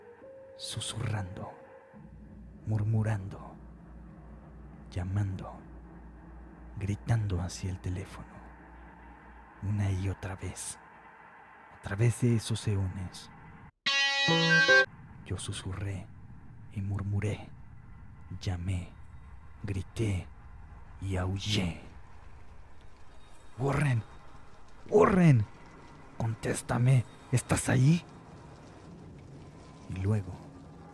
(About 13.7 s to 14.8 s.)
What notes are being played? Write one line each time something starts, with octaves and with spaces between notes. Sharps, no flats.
C#4
E3 B4
G6
G4 C5 G6